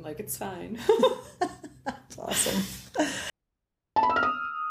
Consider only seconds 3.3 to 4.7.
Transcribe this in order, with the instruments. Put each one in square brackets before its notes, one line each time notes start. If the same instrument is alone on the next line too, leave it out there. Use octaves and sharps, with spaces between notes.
[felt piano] A5
B5
E6
F6
D#6